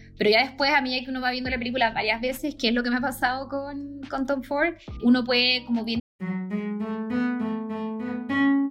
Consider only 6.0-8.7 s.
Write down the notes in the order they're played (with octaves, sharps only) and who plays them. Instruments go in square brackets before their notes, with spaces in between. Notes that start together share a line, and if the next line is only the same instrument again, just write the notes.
[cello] F#3
G#3
A3
B3
A3
A3
B3
C#4